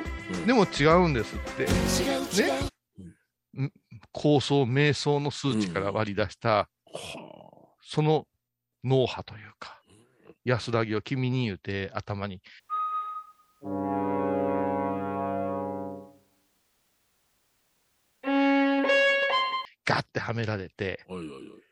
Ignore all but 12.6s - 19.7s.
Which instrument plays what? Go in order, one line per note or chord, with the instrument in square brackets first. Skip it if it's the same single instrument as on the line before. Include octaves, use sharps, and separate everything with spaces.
[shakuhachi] D#6
[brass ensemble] G2 C#3
[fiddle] C#4
C#5
C6